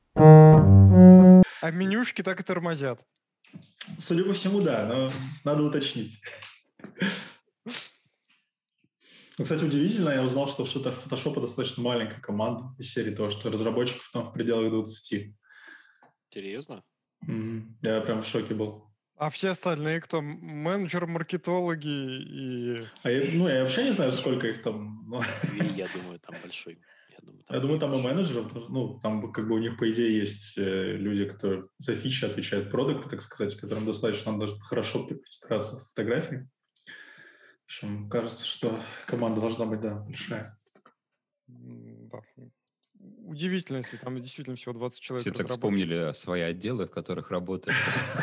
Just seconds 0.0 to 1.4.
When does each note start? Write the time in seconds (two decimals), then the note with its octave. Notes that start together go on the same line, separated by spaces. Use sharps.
0.18 D#3
0.62 G2
0.93 F#3